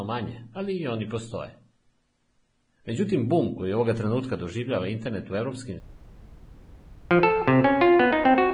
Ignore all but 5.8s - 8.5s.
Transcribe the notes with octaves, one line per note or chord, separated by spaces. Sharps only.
F3
A4
C3
C#4
F4
B3
D#4
C4
F#4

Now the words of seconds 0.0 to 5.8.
manje, ali i oni postoje. Međutim, bum koji ovoga trenutka doživljava internet u evropskim